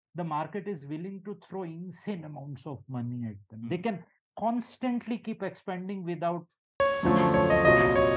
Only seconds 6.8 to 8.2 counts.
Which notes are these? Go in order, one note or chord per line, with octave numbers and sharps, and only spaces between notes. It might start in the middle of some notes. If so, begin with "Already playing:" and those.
Already playing: C#5
F#2 D3 F3 A3
C#5
D#5
C2 A#2 F#3 D#5
C#5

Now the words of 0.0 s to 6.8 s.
the market is willing to throw insane amounts of money at them. They Mhm. can constantly keep expanding without